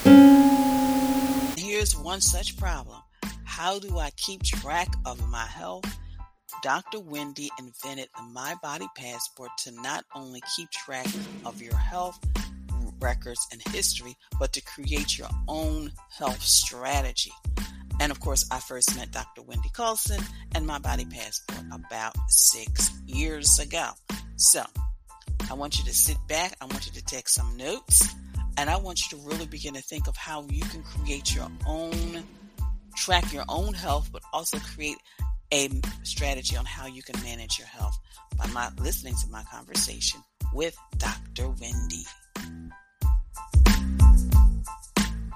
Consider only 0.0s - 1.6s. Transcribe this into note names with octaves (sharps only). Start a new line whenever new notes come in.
C4 C#4